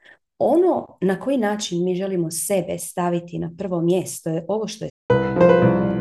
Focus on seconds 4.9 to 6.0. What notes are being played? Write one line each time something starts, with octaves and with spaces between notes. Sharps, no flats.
C2 B4
F3 C5
B4
C2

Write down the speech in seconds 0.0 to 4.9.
Ono na koji način mi želimo sebe staviti na prvo mjesto je ovo što je